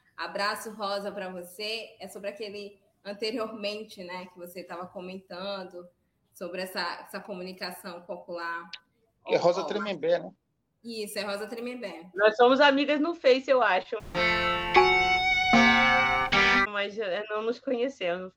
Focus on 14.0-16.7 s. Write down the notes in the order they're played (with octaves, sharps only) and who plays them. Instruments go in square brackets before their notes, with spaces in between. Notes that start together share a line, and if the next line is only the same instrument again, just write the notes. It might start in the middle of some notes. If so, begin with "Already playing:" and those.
[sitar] F3 A3
[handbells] F#4 G#5 D7 [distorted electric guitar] F#5
[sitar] C3 C4 [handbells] A#3 C#7
[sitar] G3 [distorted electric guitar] A#3 B3 [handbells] C#7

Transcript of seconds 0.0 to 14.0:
Abraço, Rosa, para você. É sobre aquele anteriormente, né, que você estava comentando sobre essa, essa comunicação popular. É Rosa Tremembé, né? Isso, é Rosa Tremembé. Nós somos amigas no Face, eu acho,